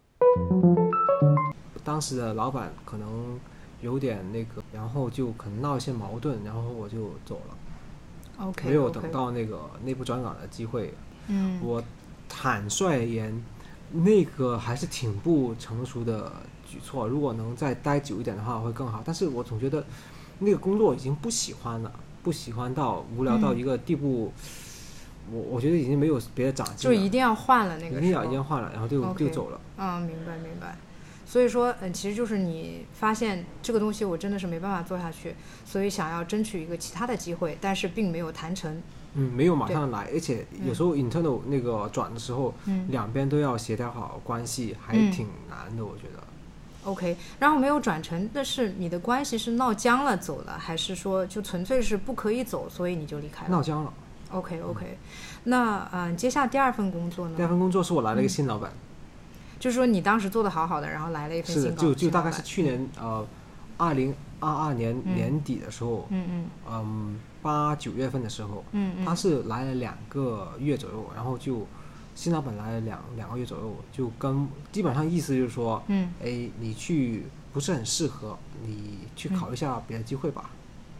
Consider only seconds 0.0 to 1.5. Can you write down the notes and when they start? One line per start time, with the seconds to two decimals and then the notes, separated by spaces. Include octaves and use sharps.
0.22 B4
0.36 F2
0.51 F#3
0.63 F3
0.77 A4
0.93 E6
1.09 C#5
1.22 D3
1.37 C6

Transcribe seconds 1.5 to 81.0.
当时的老板可能 有点那个，然后就可能闹一些矛盾，然后我就走了，OK，没有等到那个内部转岗的机会。嗯，我坦率而言，那个还是挺不成熟的举措。如果能再待久一点的话，会更好。但是我总觉得那个工作已经不喜欢了，不喜欢到无聊到嗯一个地步。我我觉得已经没有别的长进了，就一定要换了那个一定要一定要换了，然后就就走了。嗯，明白明白。所以说，嗯，其实就是你发现这个东西我真的是没办法做下去，所以想要争取一个其他的机会，但是并没有谈成。嗯，没有马上来，而且有时候 internal 那个转的时候，嗯两边都要协调好关系，还嗯挺难的，我觉得。OK，然后没有转成，那是你的关系是闹僵了走了，还是说就纯粹是不可以走，所以你就离开了闹僵了。？OK OK，那嗯、呃接下第二份工作呢？第二份工作是我来了一个新老板，就是说你当时做的好好的，然后来了一份是就就大概是去年呃，二零二二年嗯。年底的时候，嗯嗯。嗯，八九月份的时候，嗯嗯，他是来了两个月左右，然后就新老板来了两两个月左右，就跟基本上意思就是说，嗯。哎，你去不是很适合，你去考虑一下别的机会吧。